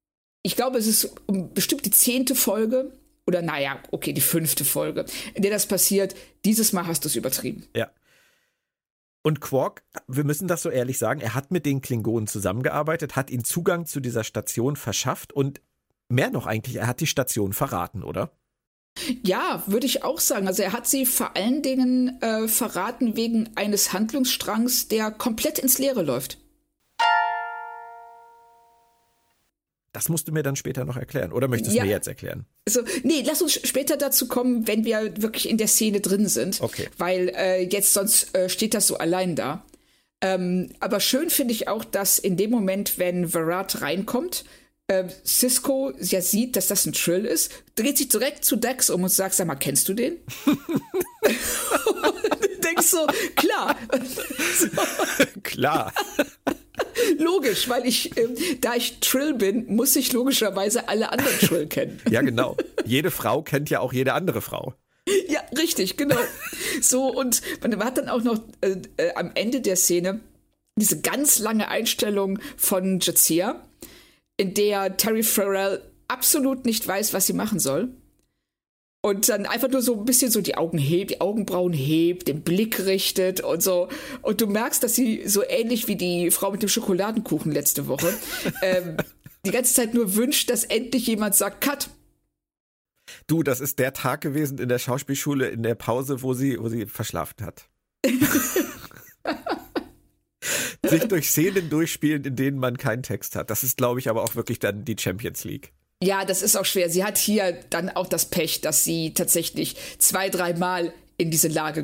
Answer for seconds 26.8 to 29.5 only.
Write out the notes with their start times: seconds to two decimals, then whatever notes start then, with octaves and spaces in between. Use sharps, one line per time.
27.00 A#4 F5 A5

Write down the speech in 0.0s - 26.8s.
ich glaube, es ist bestimmt die zehnte Folge oder naja, okay, die fünfte Folge, in der das passiert. Dieses Mal hast du es übertrieben. Ja. Und Quark, wir müssen das so ehrlich sagen, er hat mit den Klingonen zusammengearbeitet, hat ihnen Zugang zu dieser Station verschafft und mehr noch eigentlich, er hat die Station verraten, oder? Ja, würde ich auch sagen. Also er hat sie vor allen Dingen äh, verraten wegen eines Handlungsstrangs, der komplett ins Leere läuft.